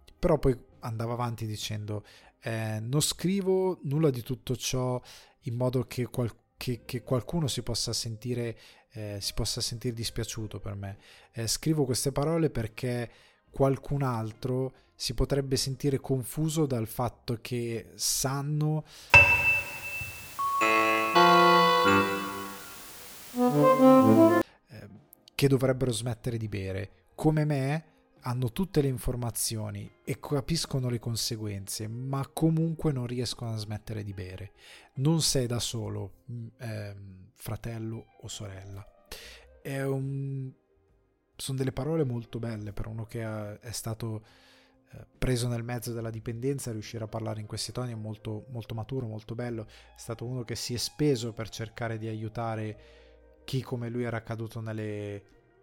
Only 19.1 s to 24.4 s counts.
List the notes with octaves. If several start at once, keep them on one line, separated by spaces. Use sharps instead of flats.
E7
C#6
A2 E6 D#7 E7
F3 B4 C#6
G2 F6 E7
B3
D3
C5
C4
A2
E4
F4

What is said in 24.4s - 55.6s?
eh, che dovrebbero smettere di bere. Come me hanno tutte le informazioni e capiscono le conseguenze, ma comunque non riescono a smettere di bere. Non sei da solo, eh, fratello o sorella. Un sono delle parole molto belle per uno che è stato eh, preso nel mezzo della dipendenza, riuscire a parlare in questi toni è molto, molto maturo, molto bello. È stato uno che si è speso per cercare di aiutare chi come lui era caduto nelle,